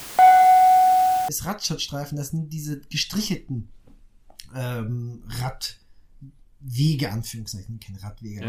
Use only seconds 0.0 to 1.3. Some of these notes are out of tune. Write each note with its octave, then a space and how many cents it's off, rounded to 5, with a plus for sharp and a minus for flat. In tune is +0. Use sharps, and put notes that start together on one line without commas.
F#5 +5